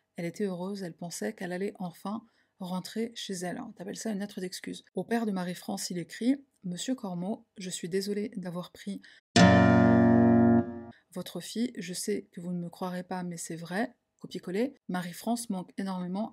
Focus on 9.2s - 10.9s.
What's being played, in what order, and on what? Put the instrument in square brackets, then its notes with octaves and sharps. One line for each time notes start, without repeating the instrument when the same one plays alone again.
[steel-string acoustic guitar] F#2 A#2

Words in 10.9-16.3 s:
votre fille. Je sais que vous ne me croirez pas, mais c'est vrai copier-coller, Marie-France manque énormément